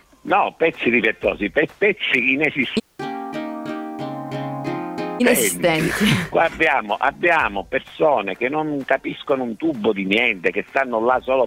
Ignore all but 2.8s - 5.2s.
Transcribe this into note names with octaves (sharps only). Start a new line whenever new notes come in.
A#3 C#4 G4
A#3 D#4 G4
A#3 D#4 G4
C#3 G#3 C4
C#3 G#3 C4
F3 C4 D#4 G#4
F3 C4 D#4 G#4